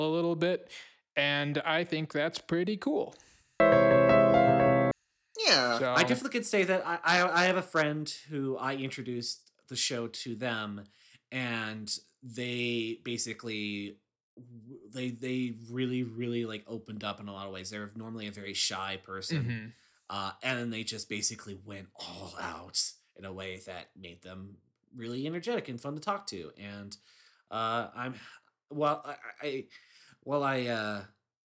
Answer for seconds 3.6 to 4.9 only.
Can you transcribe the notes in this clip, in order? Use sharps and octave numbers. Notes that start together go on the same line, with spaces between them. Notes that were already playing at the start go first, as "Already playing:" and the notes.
Already playing: E3 G#3 C5 C#5 E5
C3 C#5
C3 C#5
G#3 E5
E3
F5
C3
C#5
C3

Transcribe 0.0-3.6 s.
a little bit, and I think that's pretty cool.